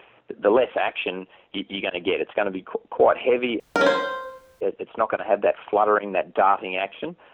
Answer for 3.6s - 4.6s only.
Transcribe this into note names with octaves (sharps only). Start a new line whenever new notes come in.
A#4
C#4
C5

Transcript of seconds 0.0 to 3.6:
the- less action you- you're going to get. It's going to be quite heavy.